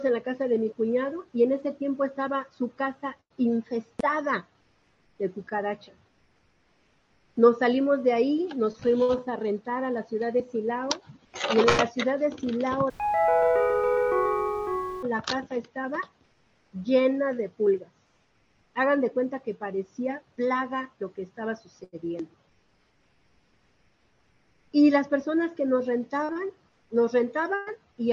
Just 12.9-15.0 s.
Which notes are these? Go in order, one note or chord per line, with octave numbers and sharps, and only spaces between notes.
G#5
E5
B4
B4
G#4
G#4
B4
G#4
F#4
G#4
F#4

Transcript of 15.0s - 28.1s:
la casa estaba llena de pulgas. Hagan de cuenta que parecía plaga lo que estaba sucediendo. Y las personas que nos rentaban, nos rentaban y